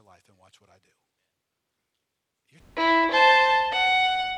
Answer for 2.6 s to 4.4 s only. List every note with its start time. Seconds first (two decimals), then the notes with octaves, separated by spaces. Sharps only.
2.76 E4
3.11 C5 A5
3.72 F#5